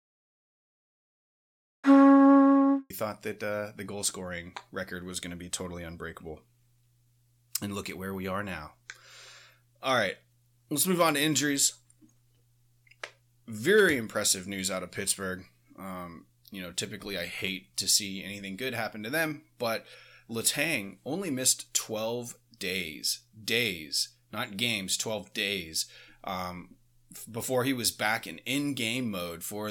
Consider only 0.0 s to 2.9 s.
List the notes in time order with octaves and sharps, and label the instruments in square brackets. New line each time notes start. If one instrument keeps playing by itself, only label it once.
[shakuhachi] C#4